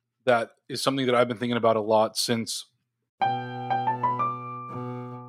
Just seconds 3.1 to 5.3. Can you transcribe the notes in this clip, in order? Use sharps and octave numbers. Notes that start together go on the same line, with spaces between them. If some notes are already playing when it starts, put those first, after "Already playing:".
B2 G5
G5
A5
B5
D6
B2